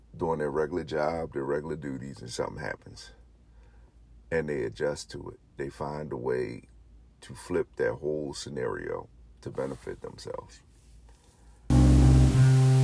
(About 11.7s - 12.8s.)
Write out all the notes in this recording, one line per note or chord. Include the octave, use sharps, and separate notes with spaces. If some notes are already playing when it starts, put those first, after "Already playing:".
Already playing: C2 B3 D4
C3
C3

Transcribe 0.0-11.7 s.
doing their regular job, their regular duties, and something happens. And they adjust to it. They find a way to flip that whole scenario to benefit themselves.